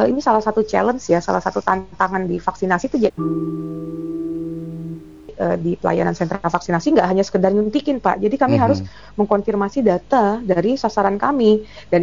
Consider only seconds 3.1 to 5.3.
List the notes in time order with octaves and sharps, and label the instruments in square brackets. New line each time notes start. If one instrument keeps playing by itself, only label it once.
[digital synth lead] E3 [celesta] D#4 G4 D6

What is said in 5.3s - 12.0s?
uh, di pelayanan sentra vaksinasi nggak hanya sekedar nyuntikin pak, jadi kami mm -hmm. harus mengkonfirmasi data dari sasaran kami dan